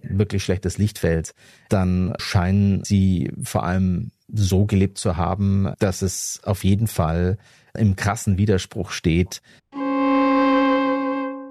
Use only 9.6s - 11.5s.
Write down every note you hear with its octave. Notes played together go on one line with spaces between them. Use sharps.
C#4 C5